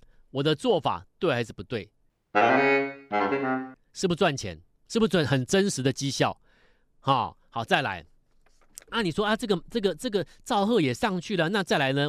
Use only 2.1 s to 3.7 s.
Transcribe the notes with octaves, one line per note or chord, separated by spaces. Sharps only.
G#2
A#2
C3
C#3
G#2
G2
C#3
C3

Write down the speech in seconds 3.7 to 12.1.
是不赚钱？是不是很真实的绩效？好，好，再来。啊，你说啊，这个这个这个赵赫也上去了，那再来呢？